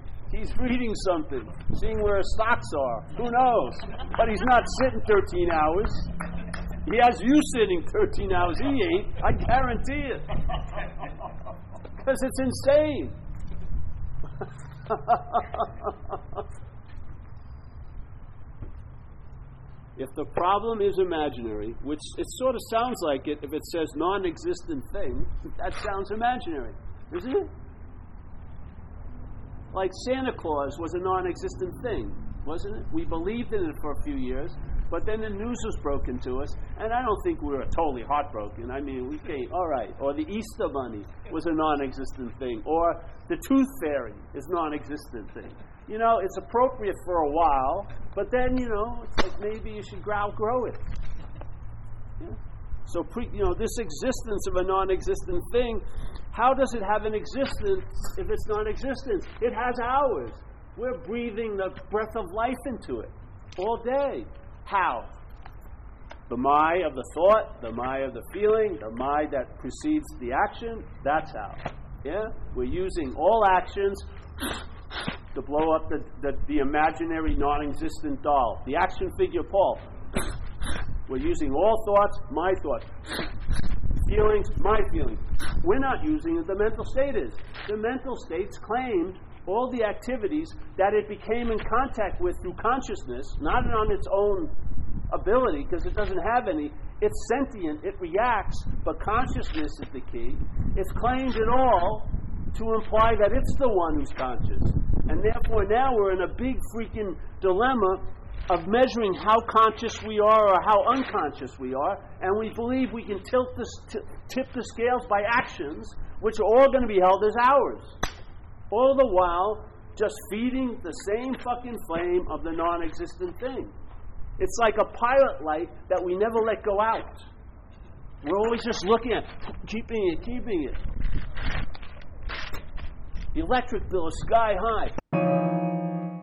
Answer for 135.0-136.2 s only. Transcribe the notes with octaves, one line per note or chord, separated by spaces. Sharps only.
E3 F3 D#4 C#5 D#7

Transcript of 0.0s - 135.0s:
He's reading something, seeing where his stocks are. Who knows? But he's not sitting 13 hours. He has you sitting 13 hours. He ain't. I guarantee it. Because it's insane. if the problem is imaginary, which it sort of sounds like it if it says non existent thing, that sounds imaginary, isn't it? Like Santa Claus was a non existent thing, wasn't it? We believed in it for a few years, but then the news was broken to us, and I don't think we were totally heartbroken. I mean, we came, all right. Or the Easter Bunny was a non existent thing, or the Tooth Fairy is non existent thing. You know, it's appropriate for a while, but then, you know, it's like maybe you should grow outgrow it. Yeah? So, pre, you know, this existence of a non existent thing, how does it have an existence if it's non existent? It has ours. We're breathing the breath of life into it all day. How? The my of the thought, the my of the feeling, the my that precedes the action, that's how. Yeah? We're using all actions to blow up the, the, the imaginary non existent doll. The action figure Paul. We're using all thoughts, my thoughts. Feelings, my feelings. We're not using it, the mental state is. The mental state's claimed all the activities that it became in contact with through consciousness, not on its own ability, because it doesn't have any. It's sentient, it reacts, but consciousness is the key. It's claimed it all to imply that it's the one who's conscious. And therefore, now we're in a big freaking dilemma of measuring how conscious we are or how unconscious we are, and we believe we can tilt the, t- tip the scales by actions, which are all going to be held as ours. All the while, just feeding the same fucking flame of the non existent thing. It's like a pilot light that we never let go out. We're always just looking at, keeping it, keeping it. The electric bill is sky high.